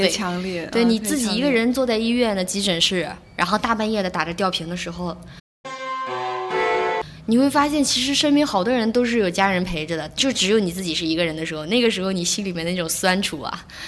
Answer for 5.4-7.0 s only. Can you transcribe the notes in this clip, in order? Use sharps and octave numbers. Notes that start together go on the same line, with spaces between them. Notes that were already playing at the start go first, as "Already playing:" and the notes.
C4
B2
F2 F#4 A4 B4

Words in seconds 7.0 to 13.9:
你会发现，其实身边好多人都是有家人陪着的，就只有你自己是一个人的时候，那个时候你心里面那种酸楚啊，